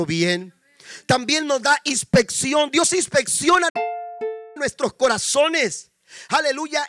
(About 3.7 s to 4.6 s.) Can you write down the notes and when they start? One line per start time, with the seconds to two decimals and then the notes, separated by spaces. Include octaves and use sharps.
3.75 A4 F5 A5
4.21 A4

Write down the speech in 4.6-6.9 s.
nuestros corazones. Aleluya.